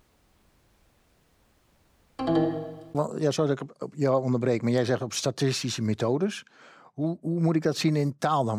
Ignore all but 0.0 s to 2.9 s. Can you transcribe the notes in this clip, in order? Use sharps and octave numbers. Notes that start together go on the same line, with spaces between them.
C4
E3
D#3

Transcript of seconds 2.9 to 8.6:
want- Ja, sorry dat ik op- jou onderbreek. Maar jij zegt op statistische methodes. Hoe, hoe moet ik dat zien in taal dan?